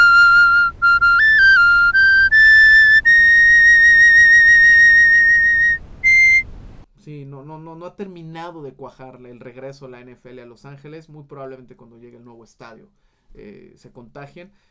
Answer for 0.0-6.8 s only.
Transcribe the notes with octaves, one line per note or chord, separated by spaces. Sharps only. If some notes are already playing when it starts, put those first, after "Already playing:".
Already playing: F6
F6
F6
A6
G6
F6
G6
A6
A#6
C7